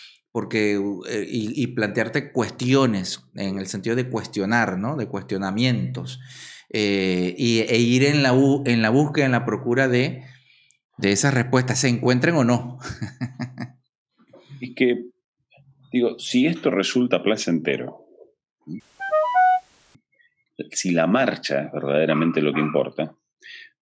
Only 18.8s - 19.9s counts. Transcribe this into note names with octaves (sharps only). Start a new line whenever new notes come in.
G5
D#5
B5
F#5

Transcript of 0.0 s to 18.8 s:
porque, eh, y, plantearte cuestiones, en el sentido de cuestionar, ¿no? De cuestionamientos, eh, y, e ir en la, en la búsqueda, en la procura de, de esas respuestas, se encuentren o no. y que, digo, si esto resulta placentero,